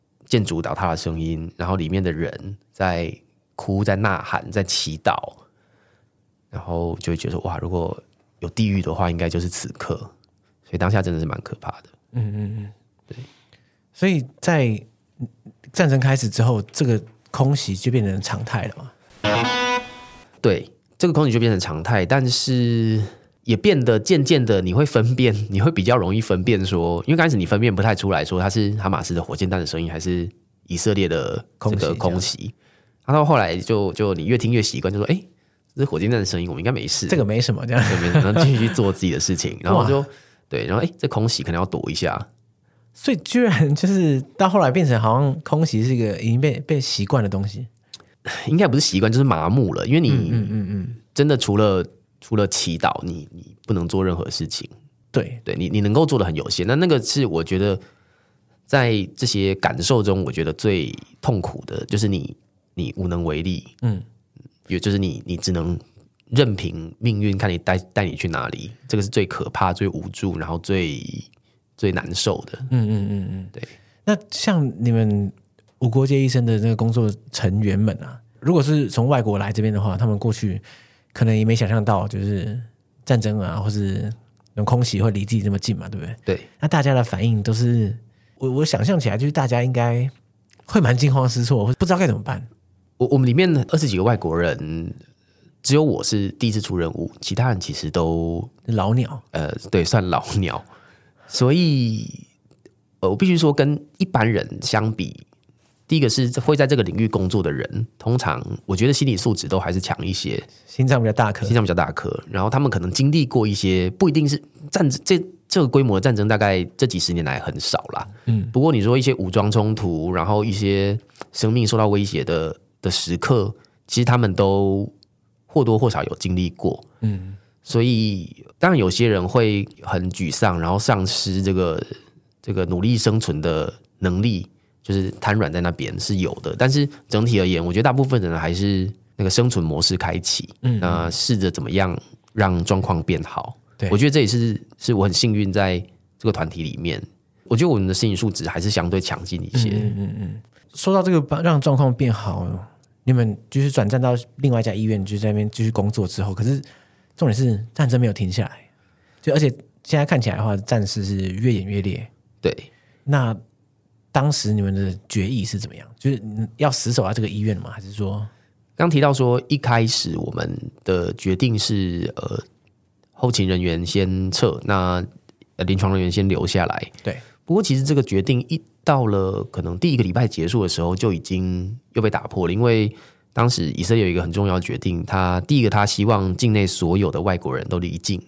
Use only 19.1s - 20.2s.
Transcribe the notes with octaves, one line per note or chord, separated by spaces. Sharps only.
G#2
A#2
B3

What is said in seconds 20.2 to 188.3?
对，这个空袭就变成常态，但是。也变得渐渐的，你会分辨，你会比较容易分辨说，因为开始你分辨不太出来说它是哈马斯的火箭弹的声音，还是以色列的这个空袭。然后后来就就你越听越习惯，就说，哎，这是火箭弹的声音，我们应该没事，这个没什么，这样没什么，然后继续去做自己的事情。然后就对，然后哎，这空袭可能要躲一下，所以居然就是到后来变成好像空袭是一个已经被被习惯的东西，应该不是习惯，就是麻木了，因为你嗯嗯嗯嗯，真的除了。除了祈祷，你你不能做任何事情。对，对你你能够做的很有限。那那个是我觉得在这些感受中，我觉得最痛苦的就是你你无能为力。嗯，也就是你你只能任凭命运看你带带你去哪里，这个是最可怕、最无助，然后最最难受的。嗯嗯嗯嗯，对。那像你们无国界医生的那个工作成员们啊，如果是从外国来这边的话，他们过去可能也没想象到，就是战争啊，或是那种空袭会离自己这么近嘛，对不对？对。那大家的反应都是，我我想象起来就是大家应该会蛮惊慌失措，不知道该怎么办。我我们里面二十几个外国人，只有我是第一次出任务，其他人其实都老鸟。呃，对，算老鸟。所以，呃，我必须说，跟一般人相比，第一个是会在这个领域工作的人，通常我觉得心理素质都还是强一些，心脏比较大颗，心脏比较大颗。然后他们可能经历过一些，不一定是战争，这这个规模的战争，大概这几十年来很少啦。嗯，不过你说一些武装冲突，然后一些生命受到威胁的。的时刻，其实他们都或多或少有经历过，嗯，所以当然有些人会很沮丧，然后丧失这个这个努力生存的能力，就是瘫软在那边是有的。但是整体而言，我觉得大部分人还是那个生存模式开启，嗯，那试着怎么样让状况变好。对，我觉得这也是是我很幸运在这个团体里面，我觉得我们的心理素质还是相对强劲一些。嗯嗯嗯，说到这个让状况变好。你们就是转战到另外一家医院，就在那边继续工作之后，可是重点是战争没有停下来，就而且现在看起来的话，战事是越演越烈。对，那当时你们的决议是怎么样？就是要死守在这个医院吗？还是说刚提到说一开始我们的决定是呃后勤人员先撤，那临床人员先留下来。对，不过其实这个决定一。到了可能第一个礼拜结束的时候，就已经又被打破了。因为当时以色列有一个很重要的决定，他第一个他希望境内所有的外国人都离境，